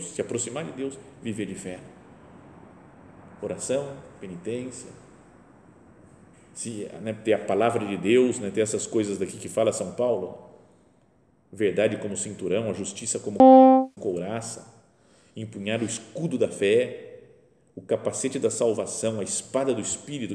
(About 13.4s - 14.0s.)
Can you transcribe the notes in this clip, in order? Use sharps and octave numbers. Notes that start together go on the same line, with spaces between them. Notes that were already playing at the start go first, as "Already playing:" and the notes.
Already playing: C4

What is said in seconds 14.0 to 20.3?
couraça, empunhar o escudo da fé, o capacete da salvação, a espada do Espírito,